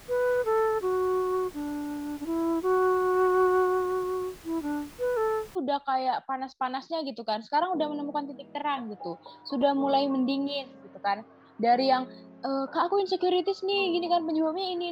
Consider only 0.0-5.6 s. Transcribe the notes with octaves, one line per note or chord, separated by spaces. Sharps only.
B4
A4
F#4
D4
D4
E4
F#4
E4
D4
B4
A4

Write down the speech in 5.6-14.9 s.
udah kayak panas-panasnya gitu kan. Sekarang udah menemukan titik terang gitu. Sudah mulai mendingin gitu kan. Dari yang e, kak aku insecurities nih gini kan penyebabnya ini